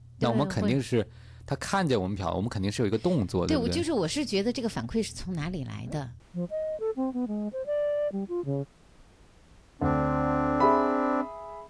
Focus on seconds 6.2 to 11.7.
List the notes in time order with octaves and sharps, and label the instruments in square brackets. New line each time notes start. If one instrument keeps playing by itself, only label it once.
[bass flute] F3
D#5
A4
C4
B3
G#3
C5
D5
G3
F4
C#3
[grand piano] D2 [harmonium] C4 D4
[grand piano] G#4 E5 B5